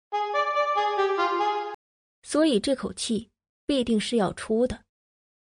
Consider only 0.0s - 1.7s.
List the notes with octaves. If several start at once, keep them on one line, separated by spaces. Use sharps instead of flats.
G#4
D5
D5
G#4
G4
F4
G#4